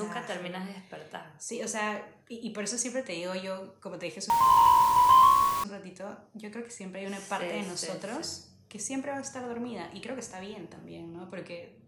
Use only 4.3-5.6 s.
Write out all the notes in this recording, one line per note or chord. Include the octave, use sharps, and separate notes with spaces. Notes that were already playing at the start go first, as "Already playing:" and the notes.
Already playing: A#5
C6
B5
A#5
B5
B5
C6
C#6